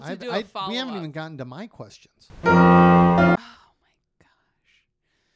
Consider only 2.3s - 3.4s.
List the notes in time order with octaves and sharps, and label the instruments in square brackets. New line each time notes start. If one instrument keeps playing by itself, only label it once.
[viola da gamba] F2 [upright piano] A#4
[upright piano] F4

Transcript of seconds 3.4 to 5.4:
Oh my gosh!